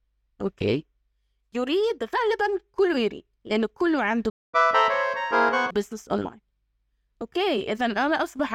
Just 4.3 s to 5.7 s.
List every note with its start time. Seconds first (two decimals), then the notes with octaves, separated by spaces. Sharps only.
4.55 B4 E5 D6
4.74 A4 C5 E5 G5 A#5 B5
4.89 C5 C#5
5.16 A#5
5.31 A#3 E4 G#4 A#4 C5
5.53 B3 C5 C#6 F#6